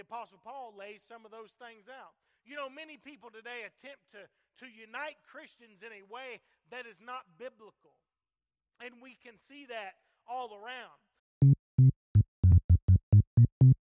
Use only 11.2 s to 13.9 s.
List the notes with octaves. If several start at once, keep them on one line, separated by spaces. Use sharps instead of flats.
C#3
C3
G#2
F#2
F2
F2
F#2
G#2
A#2
C3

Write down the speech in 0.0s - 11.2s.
Apostle Paul lays some of those things out. You know, many people today attempt to, to unite Christians in a way that is not biblical. And we can see that all around.